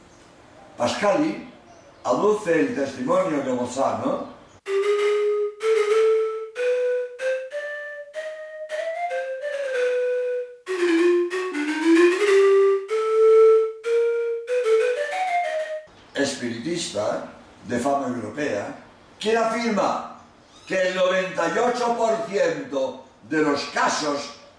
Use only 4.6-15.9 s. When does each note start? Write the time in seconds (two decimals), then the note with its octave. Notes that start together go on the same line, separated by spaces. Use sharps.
4.67 G4
4.82 G#4
4.98 G#4
5.61 A4
5.75 G#4
5.89 A4
6.57 B4
7.20 C5
7.52 D5
8.15 D#5
8.70 D#5
8.78 E5
8.94 F5
9.10 C5
9.41 D5
9.52 C#5
9.63 C5
9.73 B4
10.68 F#4
10.78 F4
10.87 E4
10.97 F4
11.31 F#4
11.53 D4
11.67 D#4
11.81 E4
11.95 F4
12.11 F#4
12.19 G#4
12.26 G4
12.89 A4
13.85 A#4
14.48 B4
14.64 A4
14.80 B4
14.95 D5
15.11 F#5
15.27 F5
15.43 D#5
15.59 D#5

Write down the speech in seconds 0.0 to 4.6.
Pascali aduce el testimonio de Bozano,